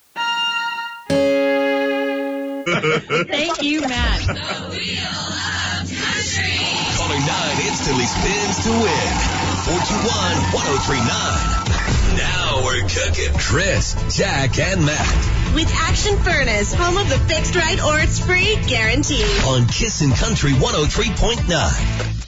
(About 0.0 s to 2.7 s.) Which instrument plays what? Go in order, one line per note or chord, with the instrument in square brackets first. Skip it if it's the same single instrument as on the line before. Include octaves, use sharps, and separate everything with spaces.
[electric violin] A#5 F6
[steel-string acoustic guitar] C#4 [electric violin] G#4